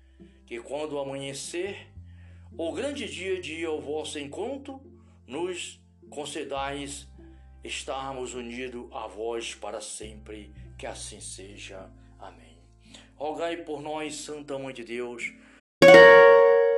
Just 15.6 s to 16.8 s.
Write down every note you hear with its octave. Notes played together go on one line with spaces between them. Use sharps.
C#5
F#5
A#4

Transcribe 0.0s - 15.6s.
que quando amanhecer, o grande dia de ao vosso encontro, nos concedais estarmos unidos a vós para sempre, que assim seja. Amém. Rogai por nós, Santa Mãe de Deus,